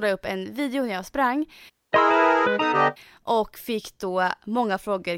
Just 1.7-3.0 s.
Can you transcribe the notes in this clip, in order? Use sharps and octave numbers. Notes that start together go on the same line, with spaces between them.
E4 G#4 A#4 D#5 C6 E6
B4 A5 B5
G#3 B4
B3 D#4 A4 A#5 D#6
D3 G4 D#5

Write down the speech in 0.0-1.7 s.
la jag upp en video när jag sprang